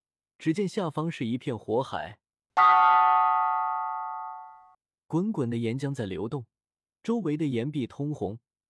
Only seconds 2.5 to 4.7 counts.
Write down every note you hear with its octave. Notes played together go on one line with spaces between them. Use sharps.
F#5 A5 C#6 D#6 F6 B6